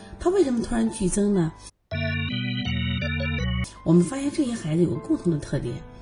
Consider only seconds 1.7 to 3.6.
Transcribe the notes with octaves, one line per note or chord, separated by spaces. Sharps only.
F#2 D3 A#3 E5
B2 G3 B3
E2 B2 F#3 A#3 F#5
E2 D3 A#3 D5
C#5
C#2 B2 F#3 B4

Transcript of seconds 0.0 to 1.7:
他为什么突然剧增呢？